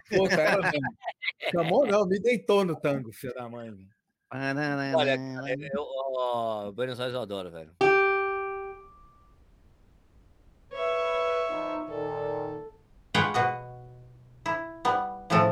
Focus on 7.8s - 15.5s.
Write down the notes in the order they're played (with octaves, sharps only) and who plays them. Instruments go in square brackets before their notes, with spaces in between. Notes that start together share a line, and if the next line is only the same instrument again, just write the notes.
[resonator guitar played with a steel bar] G4
[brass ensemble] B4 [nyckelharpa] C#5 E5
[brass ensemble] F3 B3 D#4
[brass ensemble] A#2 D#3 [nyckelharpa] A4
[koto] G#3 F4 B4 C#5 F#5 G5
B2 F#4 D#5
E4
G3 B3
A2 C#3 F3 A3 A4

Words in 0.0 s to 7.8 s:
Puta, era mesmo. Chamou não, me deitou no tango, filho da mãe. velho. Olha, cara, eu, ó, Buenos Aires eu adoro, velho.